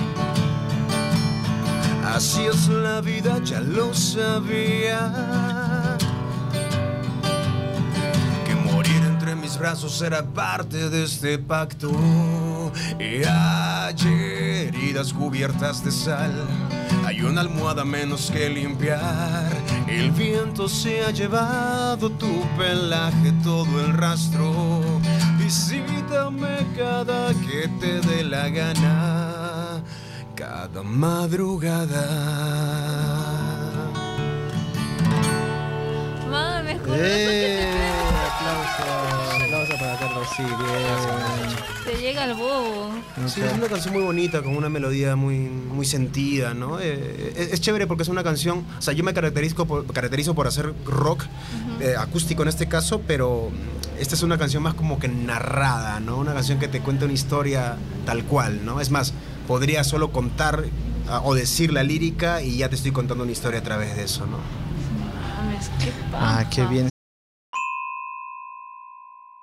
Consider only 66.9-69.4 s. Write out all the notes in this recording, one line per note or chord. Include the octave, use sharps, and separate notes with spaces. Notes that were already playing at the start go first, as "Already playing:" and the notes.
B5 C6 D#7 E7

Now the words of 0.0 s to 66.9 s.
Así es la vida, ya lo sabía. Que morir entre mis brazos era parte de este pacto. Y hay heridas cubiertas de sal. Hay una almohada menos que limpiar. El viento se ha llevado tu pelaje, todo el rastro. Visítame cada que te dé la gana cada madrugada. Ma, me juro, ¡Eh! Aplausos, aplausos para Carlos, sí, bien. te llega el bobo. Sí, es una canción muy bonita, con una melodía muy, muy sentida, ¿no? Eh, es, es chévere porque es una canción, o sea, yo me caracterizo por, caracterizo por hacer rock eh, acústico en este caso, pero esta es una canción más como que narrada, ¿no? Una canción que te cuenta una historia tal cual, ¿no? Es más, podría solo contar ah, o decir la lírica y ya te estoy contando una historia a través de eso, ¿no? Qué Ah, qué bien.